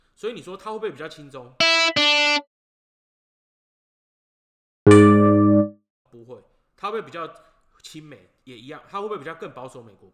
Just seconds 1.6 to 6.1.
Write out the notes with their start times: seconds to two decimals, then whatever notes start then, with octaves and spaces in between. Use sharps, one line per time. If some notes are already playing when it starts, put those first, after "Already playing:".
1.61 E4
1.97 D4
4.87 G#2 D5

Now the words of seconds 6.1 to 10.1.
不会，他会不会比较亲美？也一样，他会不会比较更保守美国？